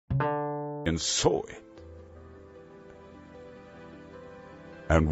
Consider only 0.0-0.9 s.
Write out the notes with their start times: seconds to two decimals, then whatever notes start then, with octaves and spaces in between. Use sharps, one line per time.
0.10 C#3
0.20 D3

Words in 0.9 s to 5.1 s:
and saw it and